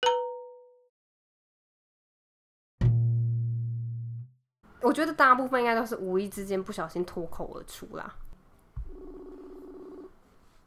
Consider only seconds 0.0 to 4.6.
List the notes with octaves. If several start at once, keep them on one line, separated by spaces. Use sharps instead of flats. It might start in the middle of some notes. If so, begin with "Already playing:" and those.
B4 A#5
A#2 G#3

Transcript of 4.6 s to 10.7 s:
我觉得大部分应该都是无意之间不小心脱口而出啦。